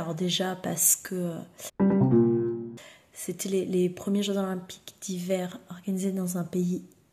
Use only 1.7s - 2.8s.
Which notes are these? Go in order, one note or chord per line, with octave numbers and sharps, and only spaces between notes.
G3
G3
C3
A#2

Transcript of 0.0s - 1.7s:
Alors déjà parce que